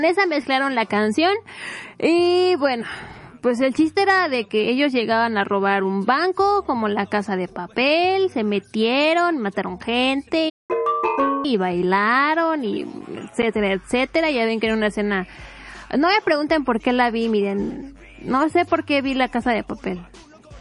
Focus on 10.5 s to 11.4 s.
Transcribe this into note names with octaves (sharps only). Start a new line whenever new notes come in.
F#4 A#4 D#5
D6
F#4 A4 A5 A#5
C#4 C#5 C#6